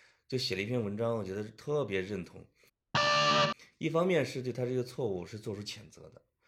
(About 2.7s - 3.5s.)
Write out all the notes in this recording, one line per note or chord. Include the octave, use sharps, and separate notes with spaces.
D2 D5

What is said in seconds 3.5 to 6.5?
一方面是对他这个错误是做出谴责的，